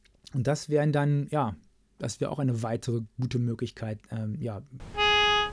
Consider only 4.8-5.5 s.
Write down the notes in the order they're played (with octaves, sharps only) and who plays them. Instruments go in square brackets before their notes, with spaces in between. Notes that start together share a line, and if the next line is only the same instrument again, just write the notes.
[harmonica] G#4